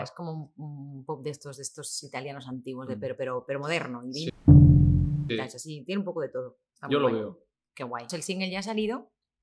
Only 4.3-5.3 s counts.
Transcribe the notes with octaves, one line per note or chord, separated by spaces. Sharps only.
F1 C#2 D3 D4